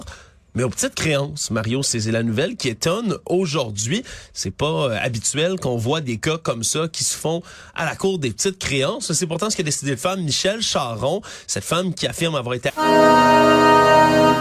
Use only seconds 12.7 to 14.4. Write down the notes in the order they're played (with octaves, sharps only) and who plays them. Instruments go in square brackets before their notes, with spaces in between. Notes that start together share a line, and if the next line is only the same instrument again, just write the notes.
[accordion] E2 C3 D#4 D#5 A#5 F6